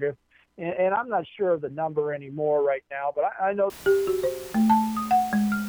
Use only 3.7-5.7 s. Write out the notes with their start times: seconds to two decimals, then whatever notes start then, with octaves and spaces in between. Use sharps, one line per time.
3.86 G4
4.07 F#4
4.23 C5
4.54 A3
4.70 A5
4.97 D#6
5.11 F#5
5.33 G#3
5.52 F6